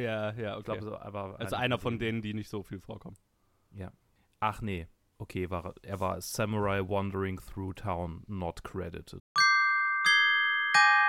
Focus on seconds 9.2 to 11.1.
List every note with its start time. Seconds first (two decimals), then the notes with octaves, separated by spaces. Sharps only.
9.36 D6 G6 C7
10.05 D#6 G#6 C7 G7
10.74 G#5 D6 G6 A#6 D#7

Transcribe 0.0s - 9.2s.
Ja, ja, okay. Ich glaube, so, er war also einer von denen, die nicht so viel vorkommen. Ja. Ach nee, okay, war, er- war Samurai Wandering Through Town, not credited.